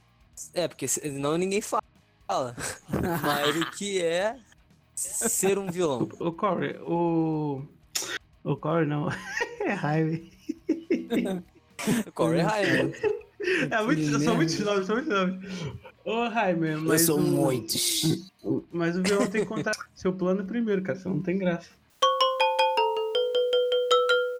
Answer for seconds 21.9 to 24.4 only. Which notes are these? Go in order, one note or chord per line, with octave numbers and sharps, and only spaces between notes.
C5 C#6
C5 C6
C5 A5
C5 A5
A4 A#5
A4
B4
B4
B4
B4
B4 E6
B4 F6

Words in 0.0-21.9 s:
É, porque senão ninguém fala. Mas o que é ser um vilão? O Corey, o. O Corey não. é Jaime. Corey Raimon. É muito, são muitos nomes, são muitos nomes. Ô Jaime, mas. sou o, muitos. Mas o vilão tem que contar seu plano primeiro, cara, senão não tem graça.